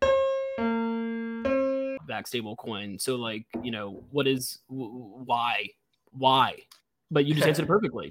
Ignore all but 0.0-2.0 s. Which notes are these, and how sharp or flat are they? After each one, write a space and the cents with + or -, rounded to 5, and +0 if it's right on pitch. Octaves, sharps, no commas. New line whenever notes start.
C5 +45
A#3 -35
C4 +40